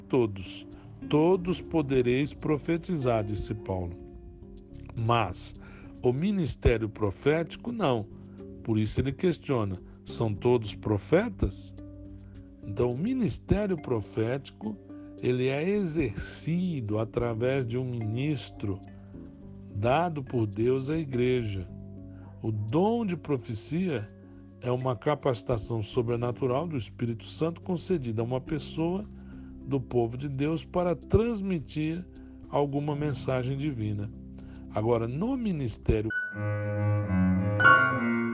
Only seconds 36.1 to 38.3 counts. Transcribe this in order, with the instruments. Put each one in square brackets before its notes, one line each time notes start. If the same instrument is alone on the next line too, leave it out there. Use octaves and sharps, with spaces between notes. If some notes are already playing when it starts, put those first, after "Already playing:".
Already playing: [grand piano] F#6
[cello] G#2
G#2
F#2
G#2
[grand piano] F#6
[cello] C3 [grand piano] C#6 F6
[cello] A#2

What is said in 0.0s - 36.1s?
todos. Todos podereis profetizar, disse Paulo. Mas o ministério profético não. Por isso ele questiona: são todos profetas? Então, o ministério profético ele é exercido através de um ministro dado por Deus à igreja. O dom de profecia é uma capacitação sobrenatural do Espírito Santo concedida a uma pessoa do povo de Deus para transmitir alguma mensagem divina. Agora, no ministério